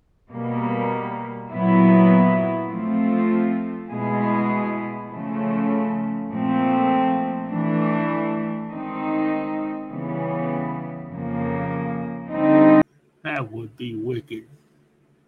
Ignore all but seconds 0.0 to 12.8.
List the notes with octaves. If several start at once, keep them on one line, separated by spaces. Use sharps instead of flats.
B2 G3 A#3
A#2 F#3 B3 E4
F3 A3 C4 F4
B2 G#3 B3 E4 G#4
C#3 F3 A3
A#2 F3 A3 C4
E3 A3 D4
D#3 G#3 C4 D#4
C#3 E3 G3 B3
F2 C#3 F3 A#3
D3 G3 C4 D#4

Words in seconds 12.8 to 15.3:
that would be wicked.